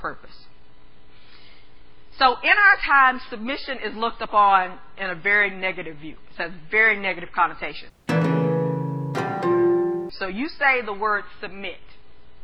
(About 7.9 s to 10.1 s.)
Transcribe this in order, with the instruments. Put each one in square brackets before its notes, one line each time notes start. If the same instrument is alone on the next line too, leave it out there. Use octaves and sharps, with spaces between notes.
[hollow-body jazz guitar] D3 B3 [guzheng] E3 A#3 E5
[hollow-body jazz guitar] C#3 A3
[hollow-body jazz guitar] B2 F5 B5 [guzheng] G3 G4
[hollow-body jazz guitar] F3